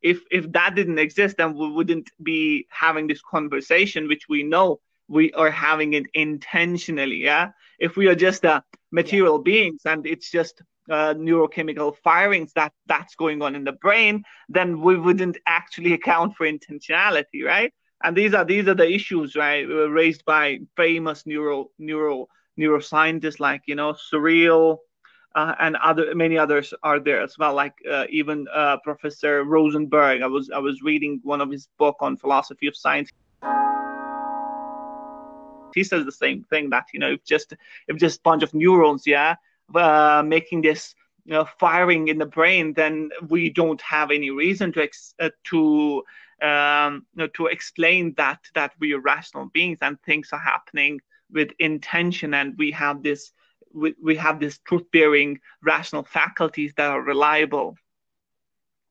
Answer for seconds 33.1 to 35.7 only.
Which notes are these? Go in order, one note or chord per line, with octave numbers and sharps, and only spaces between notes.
B3 C#4 D#4 G#4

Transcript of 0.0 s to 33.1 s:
If if that didn't exist, then we wouldn't be having this conversation, which we know we are having it intentionally. Yeah, if we are just a material yeah. beings and it's just uh, neurochemical firings that that's going on in the brain, then we wouldn't actually account for intentionality, right? And these are these are the issues, right, uh, raised by famous neuro neuro neuroscientists like you know Searle. Uh, and other many others are there as well, like uh, even uh, Professor Rosenberg. I was I was reading one of his book on philosophy of science.